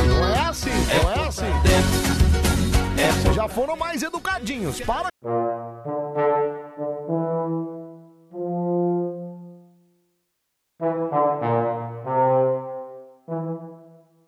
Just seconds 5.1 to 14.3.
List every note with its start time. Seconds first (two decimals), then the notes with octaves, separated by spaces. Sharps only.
5.23 A#2
5.85 D3
6.16 D3
6.77 D3
7.09 E3
8.33 F3
10.81 E3
11.12 D3
11.42 A#2
12.04 C3
13.28 E3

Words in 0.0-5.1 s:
Não é assim, não é assim. Já foram mais educadinhos. Para